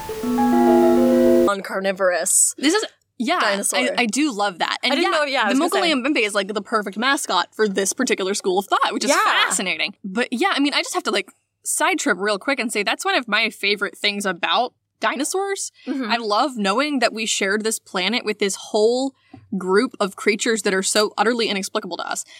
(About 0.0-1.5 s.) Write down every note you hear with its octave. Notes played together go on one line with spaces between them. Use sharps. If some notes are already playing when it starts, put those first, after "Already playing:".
Already playing: A5
A4
B3
B3 G#5
F4 F5
A4 E5
B3 E5
B3 C5
F4
A4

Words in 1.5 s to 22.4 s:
non-carnivorous. This is yeah, Dinosaur. I, I do love that. And yeah, know- yeah, the was gonna say. Mokele Mbembe is like the perfect mascot for this particular school of thought, which is Yeah. fascinating. But yeah, I mean, I just have to like side trip real quick and say that's one of my favorite things about dinosaurs. Mm-hmm. I love knowing that we shared this planet with this whole group of creatures that are so utterly inexplicable to us.